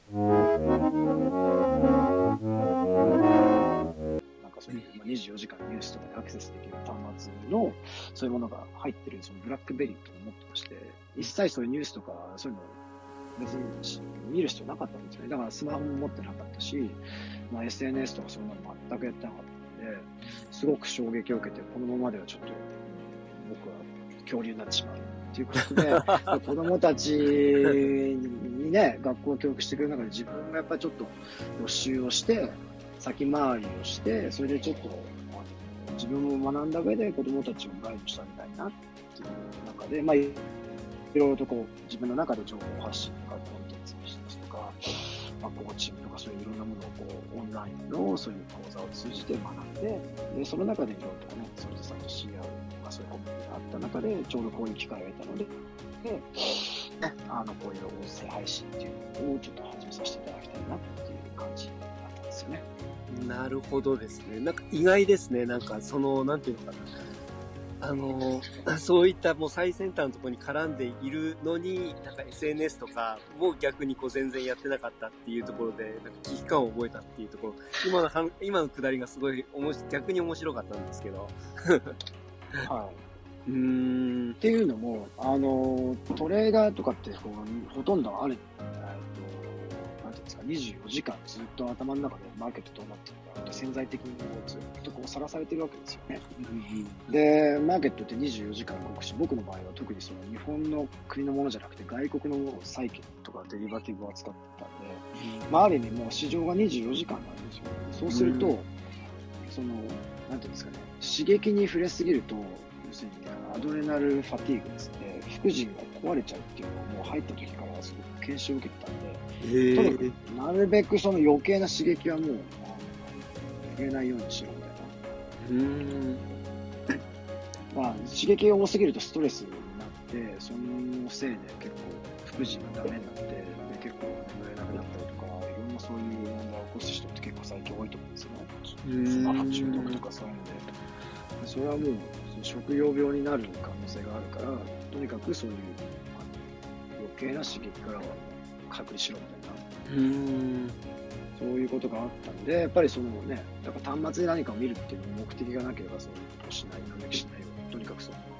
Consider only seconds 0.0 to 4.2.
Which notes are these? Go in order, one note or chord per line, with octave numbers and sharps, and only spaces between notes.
G#2
D#2 E4 G#4
D#2
C4 D#4 F#4
C4 D#4
D#2
D#4
C4 C#4
C4
F#2 C#4
C4
D#2
C4 C#4
F#2
A2
A2
F#2 C4
F#2
A2 C#4
C4 D#4
A2 E4
D#4 F#4
C4
E2
D#2
D#2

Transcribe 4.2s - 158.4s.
かそういう、まあ、24時間ニュースとかでアクセスできる端末の、そういうものが入ってる、そのブラックベリーとか持ってまして、一切そういうニュースとか、そういうの別に見る必要なかったんですよね。だからスマホも持ってなかったし、まあ、SNS とかそんなの全くやってなかっ たので、すごく衝撃を受けて、このままではちょっと僕は恐竜になってしまうっていうことで、 子供たちにね、学校を教育してくれる中で自分がやっぱりちょっと予習をして、先回りをして、それでちょっと自分も学んだ上で子供たちをガイドしてあげたいなっていう中で、まあ、いろいろとこう自分の中で情報発信とかコンテンツにしとか、まあ、コーチングとかそういういろんなものをこうオンラインのそういう講座を通じて学んで、でその中でいろいろとね、それぞれと知り合う、まあ、そういうコミュニティがあった中で、ちょうどこういう機会が得たので、で、ね、あの、こういう音声配信っていうのをちょっと始めさせていただきたいなっていう感じですよね。なるほどですね。なんか意外ですね。なんかその、なんていうのかな。あの、そういったもう最先端のところに絡んでいるのに、なんか SNS とかも逆にこう全然やってなかったっていうところで、なんか危機感を覚えたっていうところ、今の、今のくだりがすごいおもし、逆に面白かったんですけど。はい。うん。っていうのも、あの、トレーダーとかってこうほとんどある、ですか、24時間ずっと頭の中でマーケットどうなってるかって潜在的にもうずっとこうさらされてるわけですよね。で、マーケットって24時間動くし、僕の場合は特にその日本の国のものじゃなくて外国の債券とかデリバティブを扱ったん で、まあ、ある意味もう市場が24時間なんですよ。そうすると、その、なんていうんですかね、刺激に触れすぎると、要するにアドレナルファティーグですね、副腎が壊れちゃうっていうのをもう入った時からすごく研修を受けてたんで、とにかくなるべくその余計な刺激はもう、入れないようにしようみたいな。うんまあ、刺激が多すぎるとストレスになって、そのせいで結構副腎がダメになって、で結構眠れなくなったりとか、いろんなそういう問題を起こす人って結構最近多いと思うんですよね。スマホ中毒とかそういうので。それはもう食用病になる可能性があるから、とにかくそういう余計な刺激からは隔離しろみたいな。うんそういうことがあったんで、やっぱりそのね、だから端末で何かを見るっていうの目的がなければそういうことをしない、なるべくしないように、とにかくその